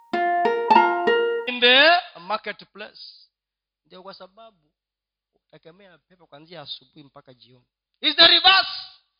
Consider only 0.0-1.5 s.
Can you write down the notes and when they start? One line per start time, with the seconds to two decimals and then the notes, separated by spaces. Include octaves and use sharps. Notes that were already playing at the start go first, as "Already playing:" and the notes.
Already playing: A#5
0.13 F4
0.45 A#4
0.70 A5
0.75 F4 A#5
1.07 A#4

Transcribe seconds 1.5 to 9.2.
in the marketplace. Ndio kwa sababu utakemea pepo kwanzia asubuhi mpaka jioni. Is the reverse?